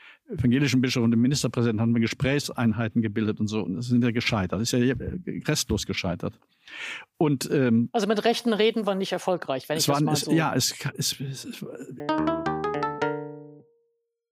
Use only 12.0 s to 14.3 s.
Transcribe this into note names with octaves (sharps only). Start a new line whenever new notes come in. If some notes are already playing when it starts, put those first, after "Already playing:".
Already playing: D3
D#4
D#2
E4
D#2 G4
G#4
D3
A4
D3 A#4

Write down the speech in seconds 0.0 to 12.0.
evangelischen Bischof und dem Ministerpräsidenten haben wir Gesprächseinheiten gebildet und so. Und das sind ja gescheitert. Das ist ja restlos gescheitert. Und, ähm, also mit rechten Reden war nicht erfolgreich, wenn ich das waren, mal so... Es, ja, es, es, es,